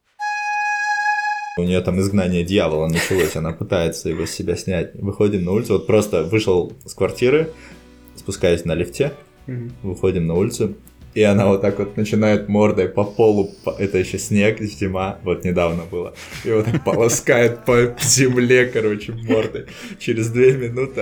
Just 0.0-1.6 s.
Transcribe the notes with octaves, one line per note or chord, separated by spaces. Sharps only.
G#5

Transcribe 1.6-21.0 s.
у нее там изгнание дьявола началось, она пытается его с себя снять. Выходим на улицу, вот просто вышел с квартиры, спускаясь на лифте, выходим на улицу, и она вот так вот начинает мордой по полу, по- это еще снег, зима, вот недавно было, и вот так полоскает по земле, короче, мордой. Через две минуты